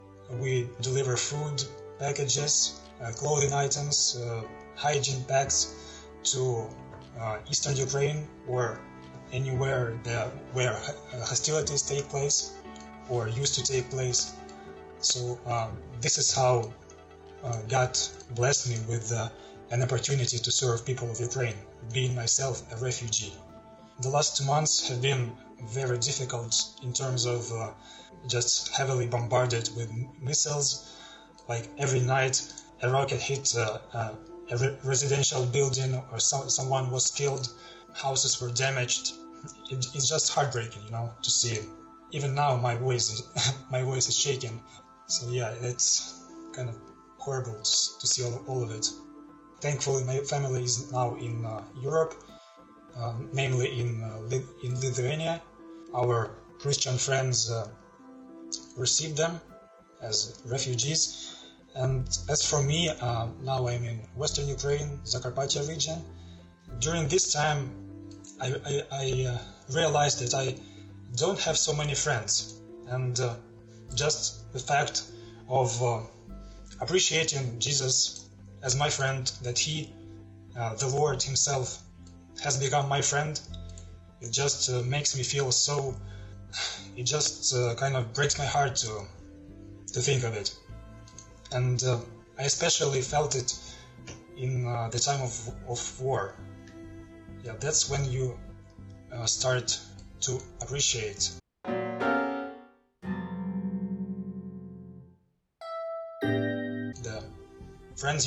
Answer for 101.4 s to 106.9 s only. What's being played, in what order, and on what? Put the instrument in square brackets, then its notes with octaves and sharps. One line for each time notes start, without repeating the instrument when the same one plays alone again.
[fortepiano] A#2 F#3
B3 C#4 G4 A4 A#4 F5
[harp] F2 C3 F#3 G3 B3 A5
[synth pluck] E5
A2 B3 D4 G4 G6 A#6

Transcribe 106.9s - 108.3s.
the friends